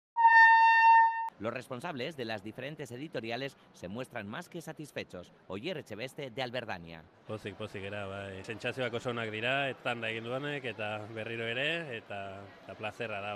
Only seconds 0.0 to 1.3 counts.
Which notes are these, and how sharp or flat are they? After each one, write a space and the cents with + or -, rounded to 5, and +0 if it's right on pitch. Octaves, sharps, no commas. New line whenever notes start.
A#5 -45